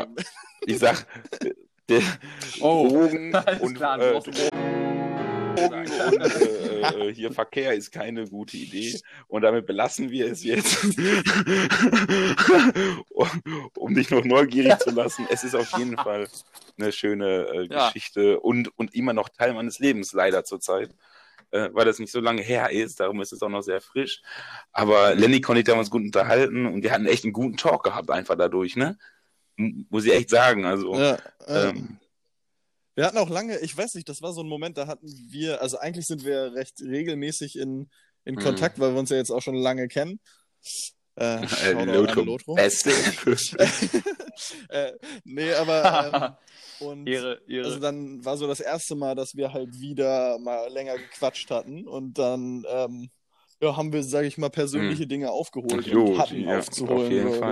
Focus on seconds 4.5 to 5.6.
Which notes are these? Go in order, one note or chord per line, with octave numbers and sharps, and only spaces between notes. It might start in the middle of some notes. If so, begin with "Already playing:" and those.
C#3 E3 A#3 C#4 F4
A#2 G#3 E4 G4